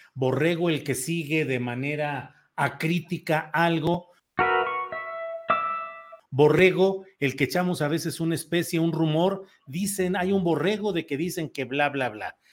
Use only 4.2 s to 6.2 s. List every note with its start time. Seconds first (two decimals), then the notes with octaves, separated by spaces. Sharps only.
4.39 F#4 A#4 B4 E5
4.67 C#6
4.92 E5
5.50 E5 D6 E6